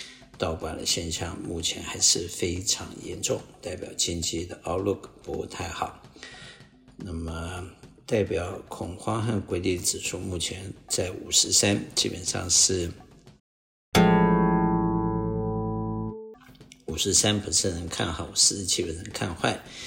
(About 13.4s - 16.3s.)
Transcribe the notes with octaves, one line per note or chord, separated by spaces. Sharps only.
A1 A2 F3 G#3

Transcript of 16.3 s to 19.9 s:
五十三不是人看好，四十七 percent 看坏，